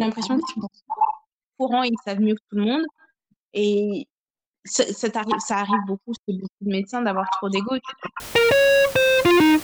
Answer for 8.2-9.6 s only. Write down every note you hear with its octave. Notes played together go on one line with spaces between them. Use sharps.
A#4
C#5
C5
F4
D#4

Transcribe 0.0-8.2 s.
l'impression qu'ils sont au courant, ils savent mieux que tout le monde. Et ça, ça, t'arrive- ça arrive beaucoup chez beaucoup de médecins d'avoir trop d'ego.